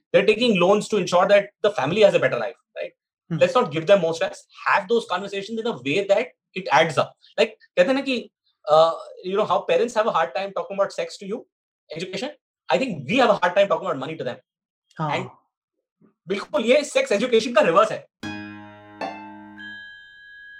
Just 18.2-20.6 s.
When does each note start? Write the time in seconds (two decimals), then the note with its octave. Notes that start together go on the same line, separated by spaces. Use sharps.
18.23 G#2 G#5 G6
19.01 F5 A5
19.57 G6 G#6 G7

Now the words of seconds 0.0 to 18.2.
they're taking loans to ensure that the family has a better life right hmm. let's not give them more stress have those conversations in a way that it adds up like uh, you know how parents have a hard time talking about sex to you education i think we have a hard time talking about money to them oh. बिल्कुल ये sex education का reverse है